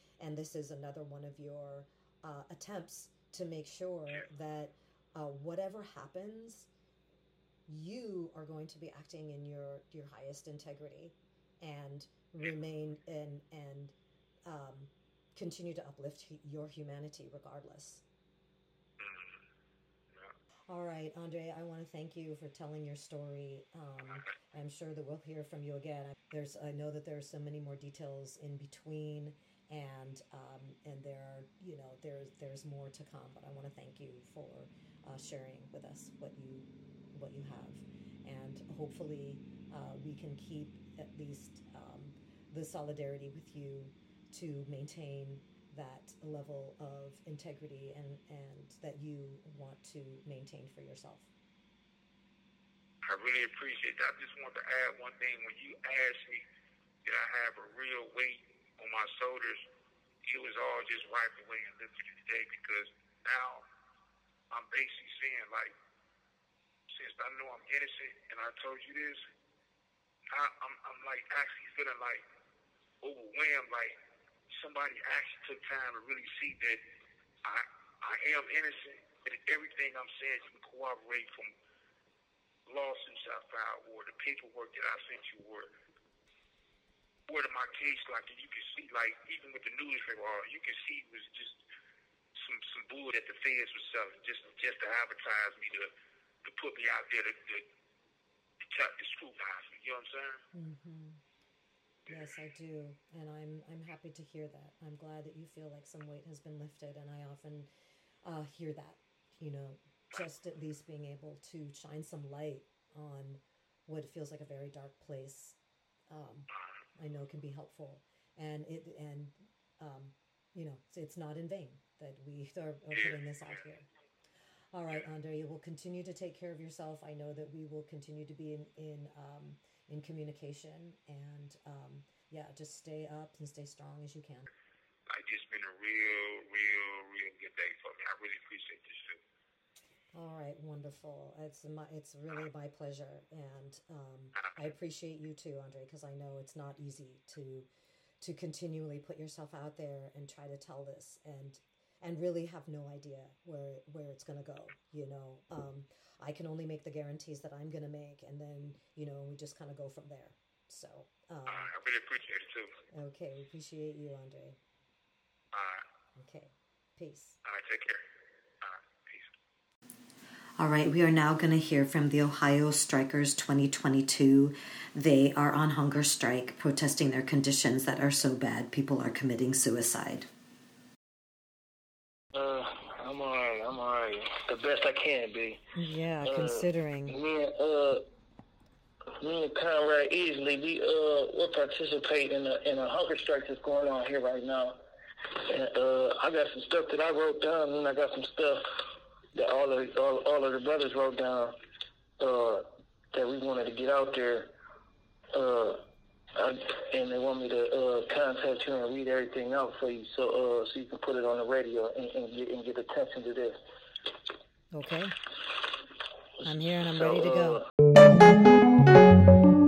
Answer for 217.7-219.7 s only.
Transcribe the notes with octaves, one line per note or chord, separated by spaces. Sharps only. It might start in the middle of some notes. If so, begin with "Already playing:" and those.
D3
G#3 D5
F3
G#4
G#3
B3 G#4
B3
C#3
F#4
F#3 G#4
F#2
F#3
D4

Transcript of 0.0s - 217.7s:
And this is another one of your uh, attempts to make sure that uh, whatever happens, you are going to be acting in your your highest integrity, and remain and and um, continue to uplift your humanity regardless. All right, Andre, I want to thank you for telling your story. Um, I'm sure that we'll hear from you again. There's, I know that there are so many more details in between, and um, and there are, you know, there's there's more to come. But I want to thank you for uh, sharing with us what you what you have, and hopefully uh, we can keep at least um, the solidarity with you to maintain that level of integrity and, and that you want to maintain for yourself. I really appreciate that. I just want to add one thing. When you asked me, did I have a real weight on my shoulders, it was all just wiped away and lifted today because now I'm basically saying, like, since I know I'm innocent and I told you this, I, I'm, I'm like actually feeling like overwhelmed, like somebody actually took time to really see that I I am innocent and everything I'm saying can corroborate from lawsuits I filed or the paperwork that I sent you or word of my case like you can see like even with the newspaper all you can see was just some some bull that the feds was selling just just to advertise me to to put me out there to to, to, to scrutinize me. You know what I'm saying? Mm-hmm. Yes, I do, and I'm I'm happy to hear that. I'm glad that you feel like some weight has been lifted, and I often uh, hear that. You know, just at least being able to shine some light on what feels like a very dark place, um, I know can be helpful, and it and um, you know it's, not in vain that we are, are putting this out here. All right, Andre, you will continue to take care of yourself. I know that we will continue to be in in um, in communication, and um, yeah, just stay up and stay strong as you can. It's been a real, real, real good day for me. I really appreciate this shit. All right, wonderful. It's my, it's really my pleasure, and um, I appreciate you too, Andre, because I know it's not easy to to continually put yourself out there and try to tell this and and really have no idea where where it's going to go you know um, i can only make the guarantees that i'm going to make and then you know we just kind of go from there so um, I really appreciate it too. okay we appreciate you andre All right, okay peace all right, take care. All right, peace. All right, we are now going to hear from the Ohio Strikers 2022. They are on hunger strike, protesting their conditions that are so bad people are committing suicide. Uh, I'm alright. The best I can be. Yeah, Uh, considering. Me and uh, me and Comrade Easley, we uh, we're participating in a in a hunger strike that's going on here right now. And uh, I got some stuff that I wrote down, and I got some stuff that all of all, all of the brothers wrote down. Uh, that we wanted to get out there. Uh, I, and they want me to uh, contact you and read everything out for you, so uh, so you can put it on the radio and, and get and get attention to this. Okay. I'm here and I'm So, ready to uh, go.